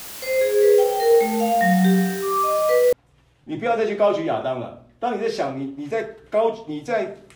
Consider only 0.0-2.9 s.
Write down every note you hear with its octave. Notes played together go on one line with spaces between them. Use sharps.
C5
G#4
B4
G5
A#4
A3
F5
F#3
G4
D6
D#5
B4